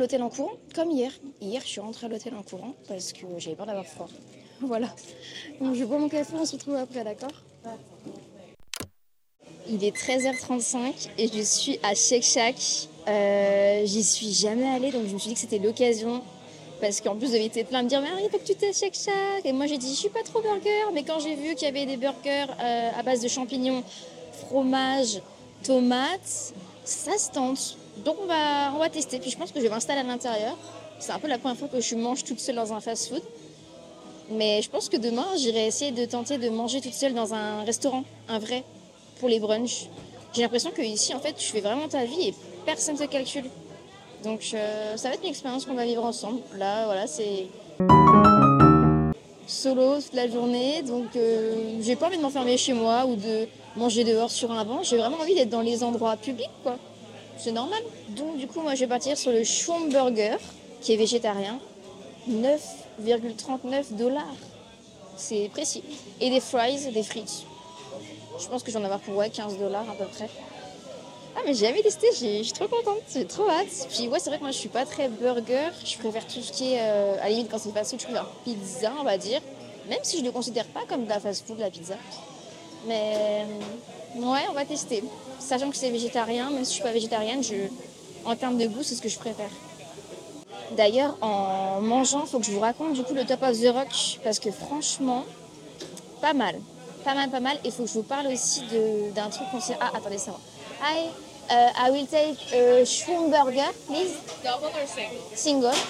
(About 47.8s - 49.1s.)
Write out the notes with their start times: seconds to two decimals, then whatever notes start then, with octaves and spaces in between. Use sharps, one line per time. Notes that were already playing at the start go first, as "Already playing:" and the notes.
Already playing: F#3
47.89 D#2 B5
48.07 C#6
48.13 G#3
48.24 E6
48.36 C#3
48.42 D#6
48.59 D#2 E6
48.83 D#2